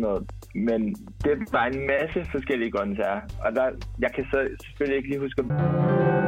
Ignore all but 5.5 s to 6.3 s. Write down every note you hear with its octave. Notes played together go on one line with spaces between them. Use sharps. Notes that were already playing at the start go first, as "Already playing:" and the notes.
Already playing: D2 D3 F#4
F2
C#3 E3 G3
G4
D2 F#4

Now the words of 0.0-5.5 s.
noget. Men det er bare en masse forskellige grøntsager. Og der, jeg kan så selvfølgelig ikke lige huske, om